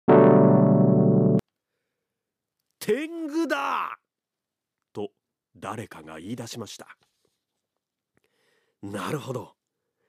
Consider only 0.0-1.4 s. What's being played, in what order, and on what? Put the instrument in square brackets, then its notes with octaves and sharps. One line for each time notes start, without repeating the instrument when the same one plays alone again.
[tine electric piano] B2 D3 F#3 G3 A3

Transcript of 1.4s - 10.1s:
天狗だ!と誰かが言い出しました。なるほど。